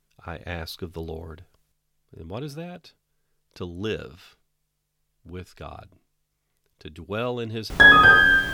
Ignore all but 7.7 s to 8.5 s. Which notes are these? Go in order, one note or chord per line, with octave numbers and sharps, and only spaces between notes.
G#6
D#6
G6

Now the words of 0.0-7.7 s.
I ask of the Lord. And what is that? To live with God, to dwell in his